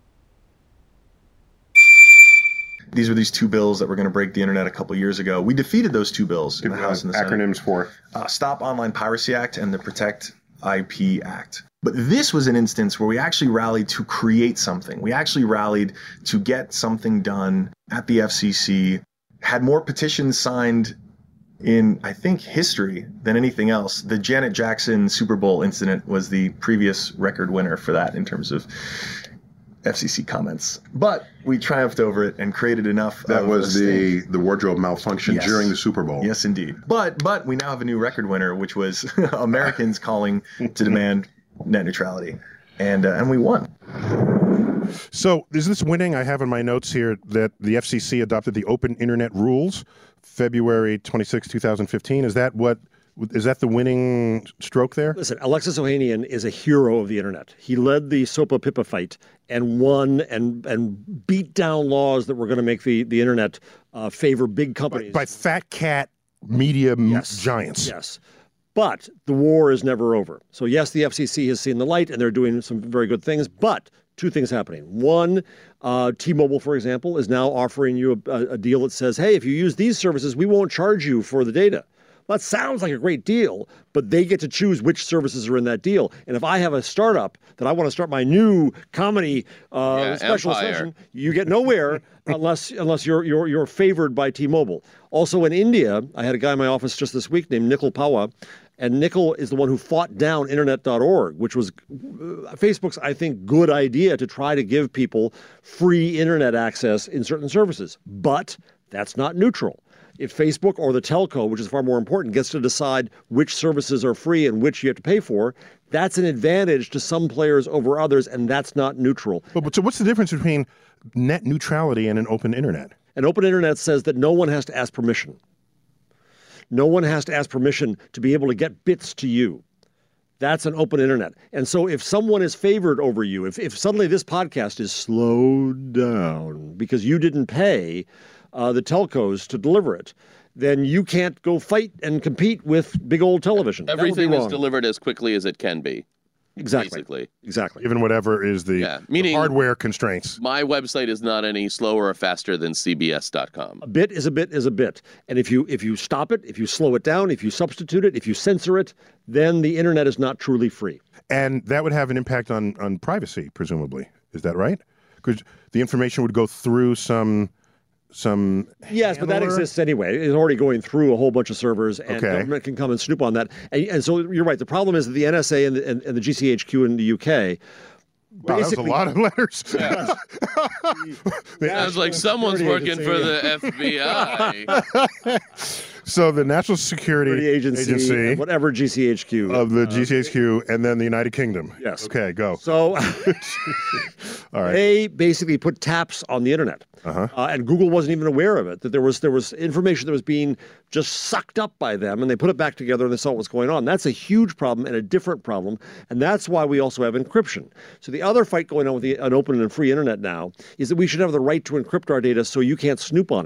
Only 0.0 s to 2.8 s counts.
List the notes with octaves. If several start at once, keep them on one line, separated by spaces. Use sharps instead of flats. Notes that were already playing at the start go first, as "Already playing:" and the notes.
D7